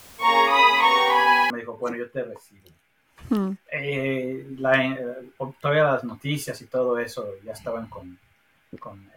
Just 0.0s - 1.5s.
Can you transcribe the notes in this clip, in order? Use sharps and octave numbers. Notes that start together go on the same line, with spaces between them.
A#3 C#4 G#4 A#5 C#6
B5 D#6
B3 G4 A#5 C#6
G#5 B5